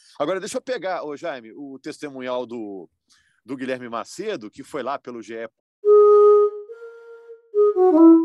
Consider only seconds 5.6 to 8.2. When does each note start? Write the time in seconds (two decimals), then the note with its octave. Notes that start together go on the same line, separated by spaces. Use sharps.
5.84 G#4
6.69 A#4
7.54 G#4
7.75 F#4
7.92 D#4
7.97 E4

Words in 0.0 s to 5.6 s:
Agora, deixa eu pegar, ô Jaime, o testemunhal do, do Guilherme Macedo, que foi lá pelo GE.